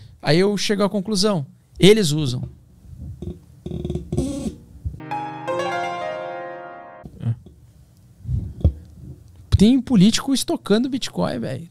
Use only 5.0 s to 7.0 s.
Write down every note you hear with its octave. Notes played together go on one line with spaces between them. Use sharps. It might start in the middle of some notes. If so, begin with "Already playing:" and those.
Already playing: C3 D#3
G#5
A#2 F3 C5
C#5
G5
F5
F5
D#5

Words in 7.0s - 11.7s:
Tem político estocando Bitcoin, velho.